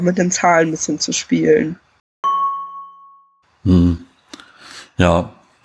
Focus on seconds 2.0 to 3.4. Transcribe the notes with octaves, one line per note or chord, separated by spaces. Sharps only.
C#6